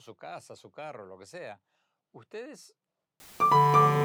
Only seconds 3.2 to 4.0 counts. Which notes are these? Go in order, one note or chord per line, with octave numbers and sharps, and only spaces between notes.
D6
D3 B5
D6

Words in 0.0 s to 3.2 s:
Su casa, su carro, lo que sea. Ustedes